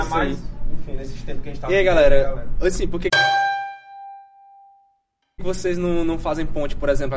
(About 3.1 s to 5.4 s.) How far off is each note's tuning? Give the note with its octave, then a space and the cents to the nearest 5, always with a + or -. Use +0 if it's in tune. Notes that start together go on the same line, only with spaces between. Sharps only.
G5 +20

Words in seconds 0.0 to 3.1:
Ainda Isso aí. mais, enfim, nesses tempos que a gente tá E aí, vivendo, galera, assim, por que,